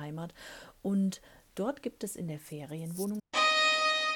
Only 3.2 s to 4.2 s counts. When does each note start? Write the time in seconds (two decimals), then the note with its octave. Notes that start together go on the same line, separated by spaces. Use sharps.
3.34 D#5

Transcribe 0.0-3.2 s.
Heimat. Und dort gibt es in der Ferienwohnung,